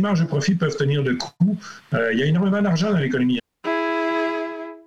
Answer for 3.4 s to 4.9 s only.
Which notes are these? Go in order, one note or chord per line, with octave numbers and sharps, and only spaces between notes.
E4 G#4